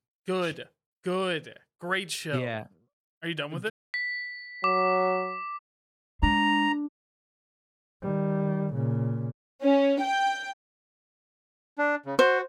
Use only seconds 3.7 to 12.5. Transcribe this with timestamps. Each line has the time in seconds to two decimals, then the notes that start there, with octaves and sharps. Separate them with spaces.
3.94 B6
4.64 F#3 D6
6.22 G#3 D4 A#5
8.02 D#3 G3
8.73 A#2 C#3
9.63 C#4
10.01 G5
11.78 D4
12.06 C#3
12.19 F#4 C5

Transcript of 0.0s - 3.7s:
Good. Good. Great show. Yeah, Are you done with it?